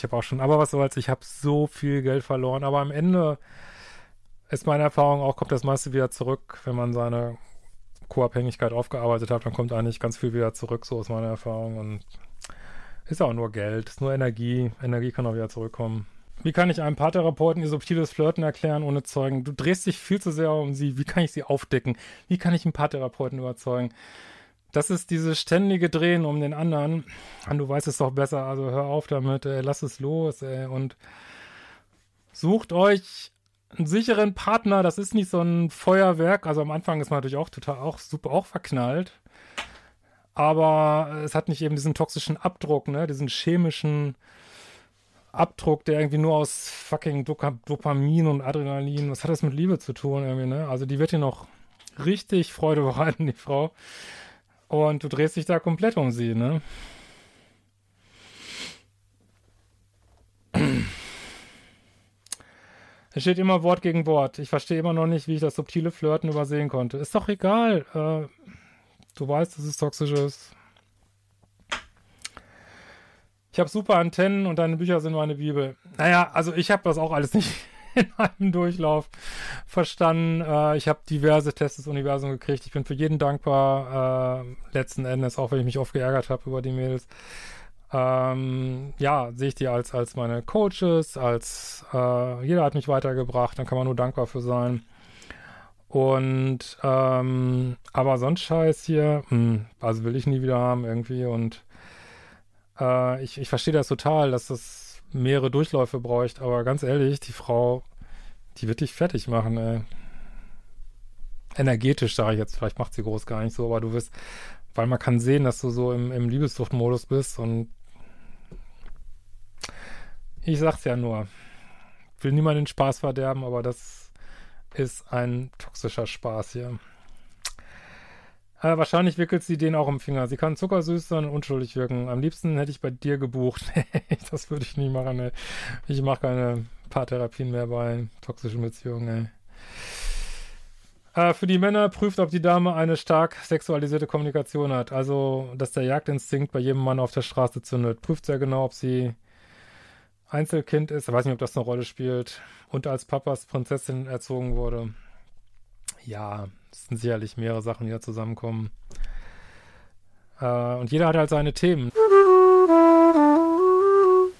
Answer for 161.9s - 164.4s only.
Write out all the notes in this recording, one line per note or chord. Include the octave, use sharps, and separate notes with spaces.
A4
G4
G4
F#4
E4
E4
D4
E4
F#4
G4
F#4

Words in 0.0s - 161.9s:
habe auch schon, aber was soll's, ich habe so viel Geld verloren. Aber am Ende ist meine Erfahrung auch, kommt das meiste wieder zurück, wenn man seine Co-Abhängigkeit aufgearbeitet hat, dann kommt eigentlich ganz viel wieder zurück, so ist meine Erfahrung. Und ist auch nur Geld, ist nur Energie. Energie kann auch wieder zurückkommen. Wie kann ich einem Paartherapeuten ihr subtiles Flirten erklären ohne Zeugen? Du drehst dich viel zu sehr um sie. Wie kann ich sie aufdecken? Wie kann ich einen Paartherapeuten überzeugen? Das ist dieses ständige Drehen um den anderen. Und du weißt es doch besser, also hör auf damit, ey, lass es los, ey, und sucht euch einen sicheren Partner. Das ist nicht so ein Feuerwerk. Also am Anfang ist man natürlich auch total, auch super, auch verknallt. Aber es hat nicht eben diesen toxischen Abdruck, ne, diesen chemischen Abdruck, der irgendwie nur aus fucking Dopamin und Adrenalin, was hat das mit Liebe zu tun irgendwie, ne? Also die wird hier noch richtig Freude bereiten, die Frau. Und du drehst dich da komplett um sie, ne? Es steht immer Wort gegen Wort. Ich verstehe immer noch nicht, wie ich das subtile Flirten übersehen konnte. Ist doch egal. Äh, du weißt, dass es toxisch ist. Ich habe super Antennen und deine Bücher sind meine Bibel. Naja, also ich habe das auch alles nicht in einem Durchlauf verstanden. Äh, ich habe diverse Tests des Universums gekriegt. Ich bin für jeden dankbar, äh, letzten Endes, auch wenn ich mich oft geärgert habe über die Mails. Ähm, ja, sehe ich die als, als meine Coaches, als äh, jeder hat mich weitergebracht, dann kann man nur dankbar für sein. Und ähm, aber sonst Scheiß hier, mh, hm, also will ich nie wieder haben irgendwie und äh, ich, ich verstehe das total, dass das mehrere Durchläufe bräuchte, aber ganz ehrlich, die Frau, die wird dich fertig machen, ey. Energetisch, sage ich jetzt, vielleicht macht sie groß gar nicht so, aber du wirst, weil man kann sehen, dass du so im, im Liebessuchtmodus bist und ich sag's ja nur, will niemand den Spaß verderben, aber das ist ein toxischer Spaß hier. Äh, wahrscheinlich wickelt sie den auch im Finger. Sie kann zuckersüß sein und unschuldig wirken. Am liebsten hätte ich bei dir gebucht. das würde ich nie machen, ey. Ich mache keine Paartherapien mehr bei toxischen Beziehungen. Äh, für die Männer prüft, ob die Dame eine stark sexualisierte Kommunikation hat. Also, dass der Jagdinstinkt bei jedem Mann auf der Straße zündet. Prüft sehr genau, ob sie Einzelkind ist. Ich weiß nicht, ob das eine Rolle spielt. Und als Papas Prinzessin erzogen wurde. Ja, es sind sicherlich mehrere Sachen, die da zusammenkommen. Äh, und jeder hat halt seine Themen,